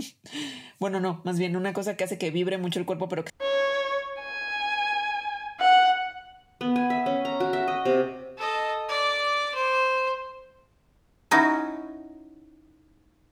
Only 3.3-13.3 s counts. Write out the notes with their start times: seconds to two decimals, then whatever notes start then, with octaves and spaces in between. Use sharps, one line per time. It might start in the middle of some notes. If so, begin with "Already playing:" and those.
3.42 C#5
4.21 G#5
5.60 F#5
6.61 B3
6.76 G#5
6.90 E5
7.06 C#4
7.25 A#5
7.40 F#4
7.53 E5
7.68 D#5
7.85 C3
8.38 A4 D#5
8.89 D5 D6
9.54 C5
11.31 C#4 D#4 E4 F#4